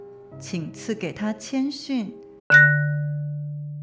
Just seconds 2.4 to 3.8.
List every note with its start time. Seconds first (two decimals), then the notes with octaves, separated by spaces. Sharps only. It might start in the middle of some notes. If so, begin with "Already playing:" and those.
2.50 D3 F#6 A#6